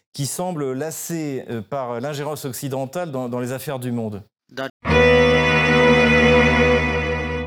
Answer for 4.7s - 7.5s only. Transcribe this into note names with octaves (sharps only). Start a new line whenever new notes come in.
D#2 B3 B4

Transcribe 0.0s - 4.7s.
qui semble lassé euh, par l'ingérence occidentale dans, dans les affaires du monde.